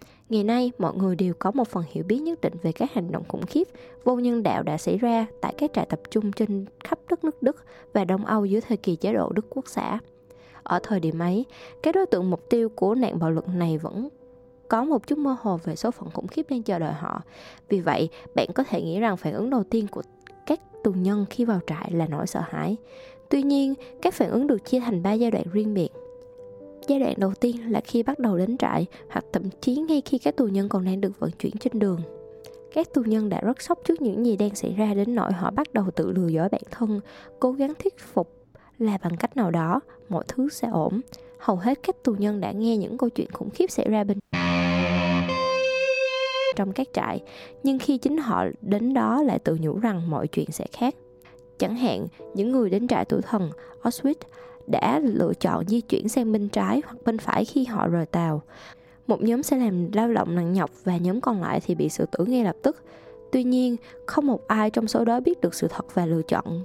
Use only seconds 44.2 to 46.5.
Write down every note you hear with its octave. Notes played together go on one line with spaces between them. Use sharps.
F2
C5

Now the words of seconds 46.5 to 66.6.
trong các trại, nhưng khi chính họ đến đó lại tự nhủ rằng mọi chuyện sẽ khác. Chẳng hạn, những người đến trại tử thần, auschwitz, đã lựa chọn di chuyển sang bên trái hoặc bên phải khi họ rời tàu. Một nhóm sẽ làm lao động nặng nhọc và nhóm còn lại thì bị xử tử ngay lập tức. Tuy nhiên, không một ai trong số đó biết được sự thật và lựa chọn